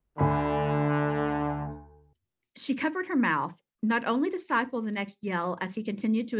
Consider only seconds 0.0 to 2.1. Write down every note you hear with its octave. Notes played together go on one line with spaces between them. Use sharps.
D2 D3 G#5 B5